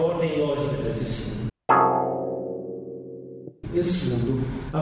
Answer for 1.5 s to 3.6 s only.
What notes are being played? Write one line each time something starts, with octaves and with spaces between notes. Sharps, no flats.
C2 F#2 F3 G#4 A4 A5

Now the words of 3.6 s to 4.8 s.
e o segundo a